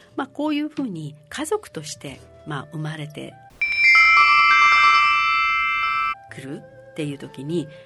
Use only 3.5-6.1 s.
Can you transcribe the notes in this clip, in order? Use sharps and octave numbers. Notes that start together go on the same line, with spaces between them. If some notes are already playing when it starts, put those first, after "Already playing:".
D7
D7
C7
E6
E6
D6
D6
D6
G6
D6
E6
D6
E6
E6